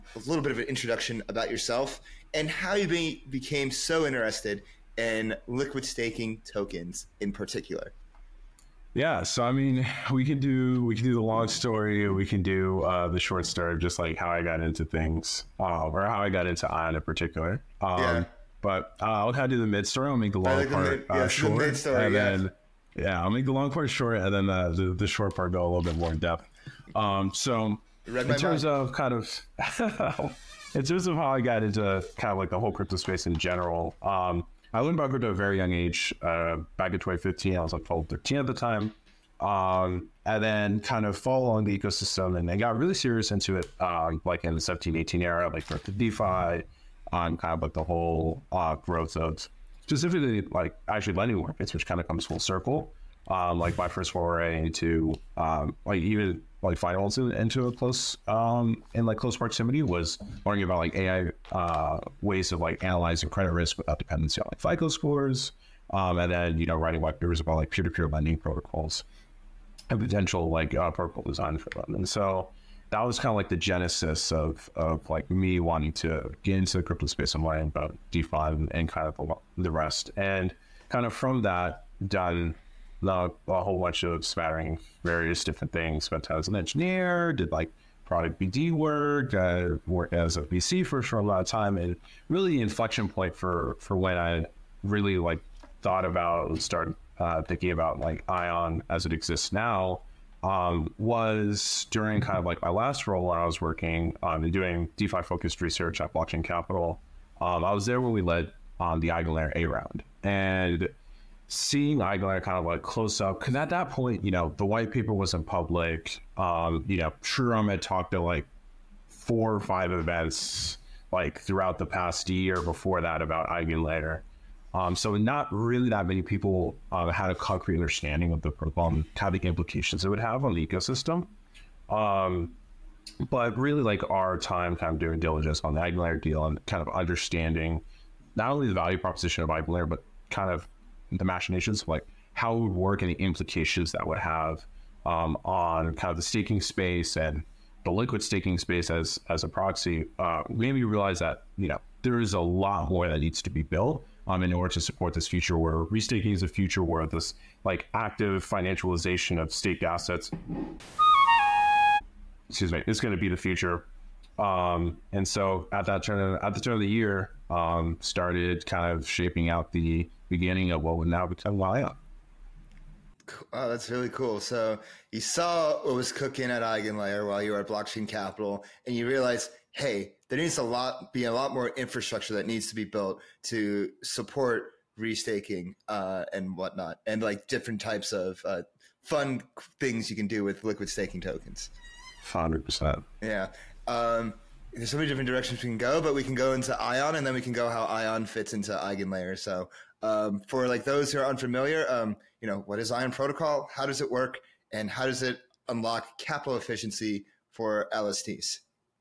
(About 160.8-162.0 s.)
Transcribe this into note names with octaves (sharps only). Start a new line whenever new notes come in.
D#6
C#6
A#5
G#5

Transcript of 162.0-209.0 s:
excuse me, is going to be the future. Um, and so at that turn at the turn of the year, um, started kind of shaping out the beginning of what would now become Ion. Oh, that's really cool. So you saw what was cooking at Eigenlayer while you were at Blockchain Capital, and you realized, hey, there needs a lot be a lot more infrastructure that needs to be built to support restaking uh, and whatnot, and like different types of uh, fun things you can do with liquid staking tokens. Hundred percent. Yeah. Um, there's so many different directions we can go, but we can go into Ion, and then we can go how Ion fits into EigenLayer. So, um, for like those who are unfamiliar, um, you know, what is Ion Protocol? How does it work? And how does it unlock capital efficiency for LSTs?